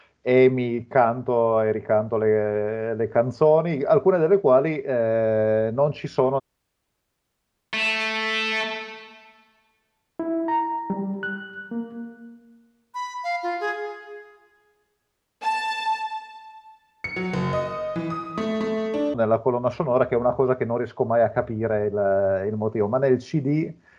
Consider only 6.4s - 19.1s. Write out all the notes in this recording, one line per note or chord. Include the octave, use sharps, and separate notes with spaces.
A3
E4
A#5
G3
F#6
A#3
B5
F5
F4
G#4
A5
C#7
F#3
F#1
D#5
E3
D#6
A3
A3
D4